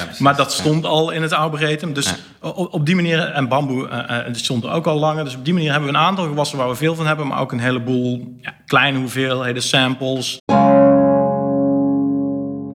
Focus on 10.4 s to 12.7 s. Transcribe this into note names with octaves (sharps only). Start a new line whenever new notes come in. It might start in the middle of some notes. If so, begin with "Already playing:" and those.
F#2 C#3 G#3 C#4 G#5